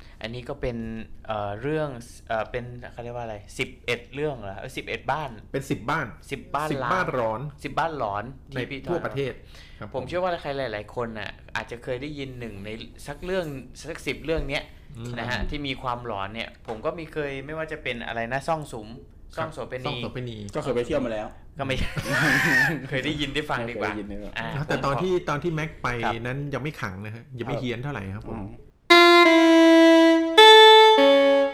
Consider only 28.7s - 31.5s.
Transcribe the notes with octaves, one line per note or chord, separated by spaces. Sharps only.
F4
E4
A4
C#4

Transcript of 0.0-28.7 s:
อันนี้ก็เป็นเอ่อเรื่องเอ่อเป็นเขาเรียกว่าอะไรสิบเอ็ดเรื่องเหรอสิบเอ็ดบ้าน เป็นสิบบ้านสิบบ้านสิบล้างบ้านร้อนสิบบ้านหลอนในที่พี่ทั่วทอยประเทศครับผมเชื่อว่าใครหลาย ๆ คนน่ะอาจจะเคยได้ยินหนึ่งในสักเรื่องสักสิบเรื่องเนี้ยนะฮะที่มีความหลอนเนี่ย ผมก็มีเคยไม่ว่าจะเป็นอะไรนะซ่องสุมซ่องโสเปซ่องนีโสเปนีก็เคยไปเที่ยวมาแล้วก็ไม่เคยได้ยินได้ฟังดีกว่าเคยได้ยินได้ฟังอ่าแต่ตอนผมขที่ตอนที่แม็กไปครับนั้นยังไม่ขังนะฮะยังไม่เฮี้ยนเท่าไหร่ครับผม